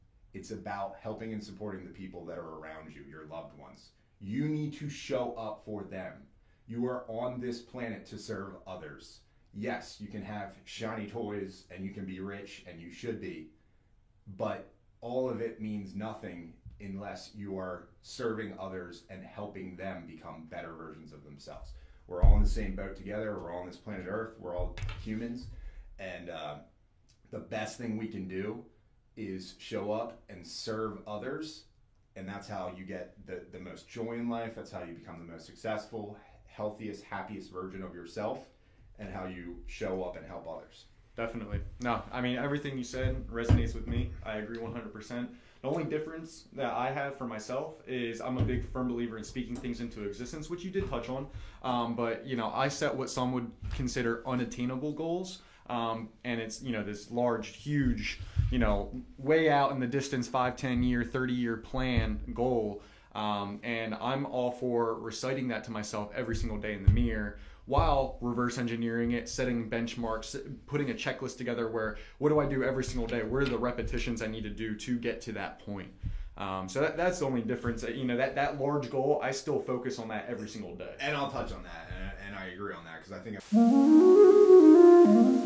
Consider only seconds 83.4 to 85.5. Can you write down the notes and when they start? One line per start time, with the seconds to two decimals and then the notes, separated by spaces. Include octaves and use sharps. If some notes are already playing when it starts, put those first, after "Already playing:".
83.52 G#3
83.57 A#3
83.71 C#4
83.86 D#4
84.00 F#4
84.16 G#4
84.24 F#4
84.31 G#4
84.45 F#4
84.60 D#4
84.75 F4
85.05 G#3
85.15 A#3
85.24 C4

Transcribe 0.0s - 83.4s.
it's about helping and supporting the people that are around you, your loved ones. You need to show up for them. You are on this planet to serve others. Yes, you can have shiny toys and you can be rich and you should be, but all of it means nothing unless you are serving others and helping them become better versions of themselves. We're all in the same boat together. We're all on this planet Earth. We're all humans. And uh, the best thing we can do is show up and serve others and that's how you get the, the most joy in life that's how you become the most successful healthiest happiest version of yourself and how you show up and help others Definitely. No, I mean everything you said resonates with me. I agree 100%. The only difference that I have for myself is I'm a big firm believer in speaking things into existence, which you did touch on. Um, but you know, I set what some would consider unattainable goals. Um, and it's you know this large, huge, you know, way out in the distance, five, ten year, thirty year plan goal. Um, and I'm all for reciting that to myself every single day in the mirror while reverse engineering it, setting benchmarks, putting a checklist together where what do I do every single day? Where are the repetitions I need to do to get to that point? Um, so that, that's the only difference. You know, that, that large goal, I still focus on that every single day. and i'll touch on that and, and i agree on that because i think i